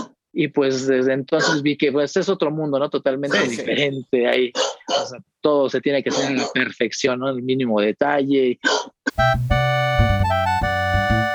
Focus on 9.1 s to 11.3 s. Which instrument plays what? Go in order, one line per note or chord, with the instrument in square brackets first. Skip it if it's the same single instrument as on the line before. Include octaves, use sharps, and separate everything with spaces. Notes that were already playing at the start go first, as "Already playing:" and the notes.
[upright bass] B2 [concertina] E5 G5
[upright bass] B2
[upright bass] C3 [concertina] D5 F#5
[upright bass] A2
G2
[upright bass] F#2 [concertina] A5
[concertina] E5 G5
F#5 A5
[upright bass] F#2 [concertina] D5 F#5
[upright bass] G2
A2